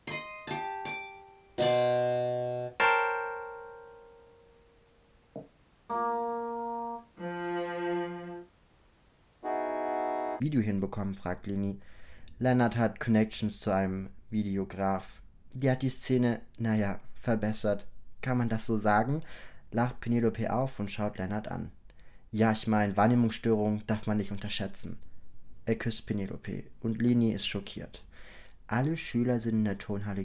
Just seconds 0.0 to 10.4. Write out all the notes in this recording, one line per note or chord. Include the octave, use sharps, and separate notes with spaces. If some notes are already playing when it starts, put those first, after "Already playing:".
D#5 C6
G4 A5
D6
B2 C5 D5
A#4 C5 C#5 G5 A5
A#3
F3
B3 D#4 E4 F#4 G#4